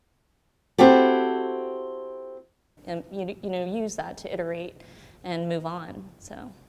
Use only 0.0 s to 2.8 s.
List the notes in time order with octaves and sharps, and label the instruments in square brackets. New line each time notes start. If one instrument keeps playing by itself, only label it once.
[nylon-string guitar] C4 E4 F#4 G4 A4